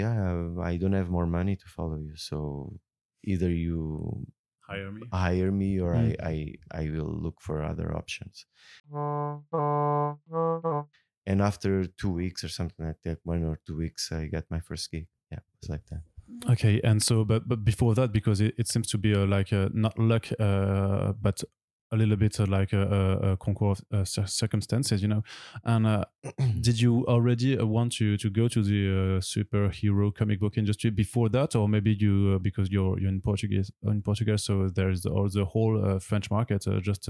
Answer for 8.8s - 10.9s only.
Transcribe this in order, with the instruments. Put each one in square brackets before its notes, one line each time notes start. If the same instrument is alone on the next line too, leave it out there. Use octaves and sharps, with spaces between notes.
[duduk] D3
E3
D3
E3
E3
D3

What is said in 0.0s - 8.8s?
"Yeah, I don't have more money to follow you, so either you Hire me. hire me or Mm. I, I I will look for other options."